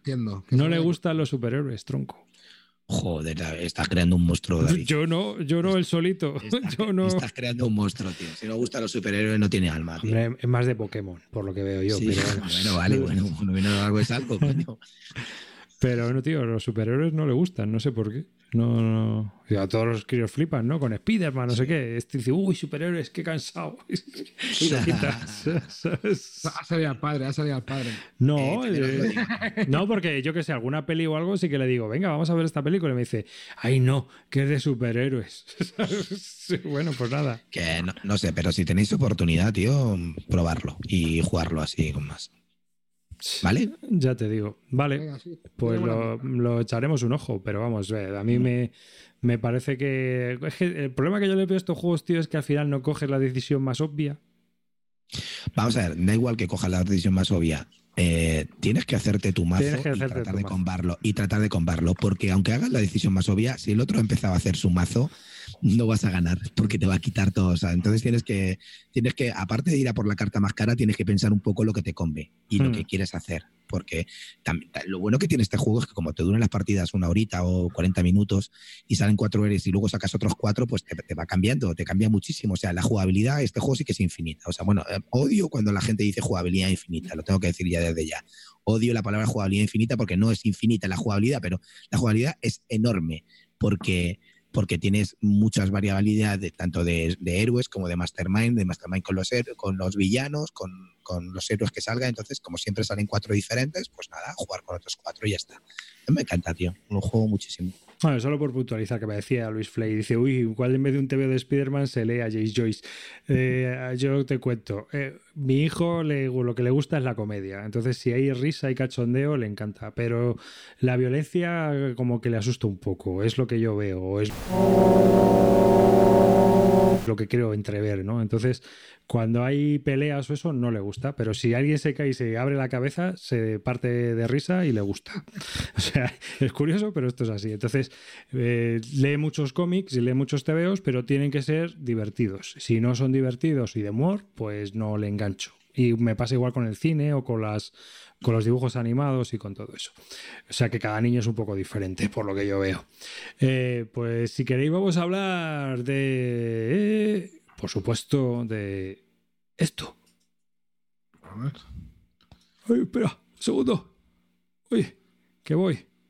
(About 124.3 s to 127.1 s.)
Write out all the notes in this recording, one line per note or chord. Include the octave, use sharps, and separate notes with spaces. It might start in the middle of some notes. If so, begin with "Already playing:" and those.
G2 A#2 F#3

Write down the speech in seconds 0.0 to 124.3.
no le gustan los superhéroes, tronco. Joder, estás creando un monstruo, David. Yo no, yo no, el solito. Estás, yo no. Estás creando un monstruo, tío. Si no gusta los superhéroes, no tiene alma. es más de Pokémon, por lo que veo yo. pero... bueno, vale, bueno, bueno, algo es algo, coño. Pero bueno, tío, los superhéroes no le gustan, no sé por qué. No, no. a todos los críos flipan, ¿no? Con Spider-Man, no sé qué. Este dice, uy, superhéroes, qué cansado. y lo quitas. ha salido al padre, ha salido al padre. No, eh, no, porque yo que sé, alguna peli o algo sí que le digo, venga, vamos a ver esta película. Y me dice, ay, no, que es de superhéroes. bueno, pues nada. Que no, no sé, pero si tenéis oportunidad, tío, probarlo y jugarlo así con más. ¿Vale? Ya te digo. Vale. Pues lo, echaremos un ojo, pero vamos, eh, a mí me, me, parece que, El problema que yo le veo a estos juegos, tío, es que al final no coges la decisión más obvia. Vamos a ver, da igual que cojas la decisión más obvia. Eh, tienes que hacerte tu mazo y tratar de combarlo y tratar de combarlo porque aunque hagas la decisión más obvia si el otro ha empezado a hacer su mazo no vas a ganar porque te va a quitar todo. entonces tienes que, tienes que, aparte de ir a por la carta más cara, tienes que pensar un poco lo que te conve y lo hmm. que quieres hacer. Porque también, lo bueno que tiene este juego es que como te duran las partidas una horita o 40 minutos y salen cuatro héroes y luego sacas otros cuatro, pues te, va cambiando, te cambia muchísimo. O sea, la jugabilidad, este juego sí que es infinita. O sea, bueno, eh, odio cuando la gente dice jugabilidad infinita, lo tengo que decir ya desde ya. Odio la palabra jugabilidad infinita porque no es infinita la jugabilidad, pero la jugabilidad es enorme porque porque tienes muchas variabilidades tanto de, héroes como de mastermind, de mastermind con los, con los villanos, con, con los héroes que salgan. Entonces, como siempre salen cuatro diferentes, pues nada, jugar con otros cuatro y ya está. Me encanta, tío. Lo juego muchísimo. Bueno, solo por puntualizar que me decía Luis Flay, dice, uy, igual en vez de un TV de Spider-Man se lee a Jace Joyce. Eh, yo te cuento, eh, mi hijo le, lo que le gusta es la comedia, entonces si hay risa y cachondeo le encanta, pero la violencia como que le asusta un poco, es lo que yo veo, o es